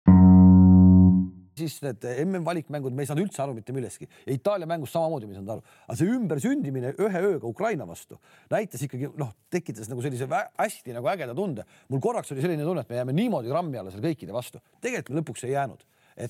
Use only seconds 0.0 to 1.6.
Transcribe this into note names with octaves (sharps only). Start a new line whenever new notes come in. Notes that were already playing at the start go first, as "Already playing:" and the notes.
F#2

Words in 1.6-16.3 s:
siis need mm valikmängud, me ei saanud üldse aru mitte millestki. Itaalia mängus samamoodi me ei saanud aru, aga see ümbersündimine ühe ööga Ukraina vastu näitas ikkagi noh, tekitas nagu sellise hästi nagu ägeda tunde. mul korraks oli selline tunne, et me jääme niimoodi rammi alla seal kõikide vastu, tegelikult me lõpuks ei jäänud et....